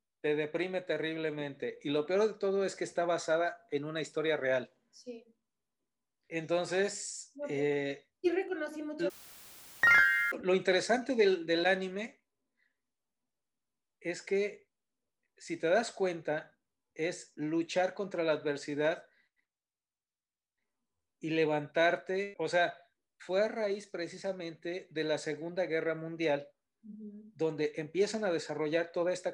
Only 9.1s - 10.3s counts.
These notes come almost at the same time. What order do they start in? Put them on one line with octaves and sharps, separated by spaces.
A#6 F6 C7 G#6 G6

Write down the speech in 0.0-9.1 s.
Te deprime terriblemente. Y lo peor de todo es que está basada en una historia real. Sí. Entonces, eh, sí reconocí mucho.